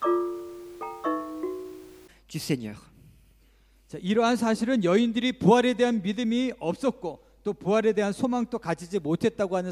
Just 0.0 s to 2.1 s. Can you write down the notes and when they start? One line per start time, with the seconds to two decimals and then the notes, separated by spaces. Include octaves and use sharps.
0.02 F4 A4 D5 A#5 D6 E6
0.81 A4 G5 A#5
1.04 D#4 B4 E5 C#6 E6
1.43 F#4